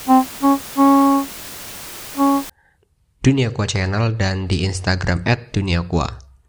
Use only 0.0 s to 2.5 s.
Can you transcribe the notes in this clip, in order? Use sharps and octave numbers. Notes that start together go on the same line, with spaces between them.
C4
C#4
C#4
C#4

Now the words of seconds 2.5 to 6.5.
Dunia Gua Channel dan di Instagram @duniagua.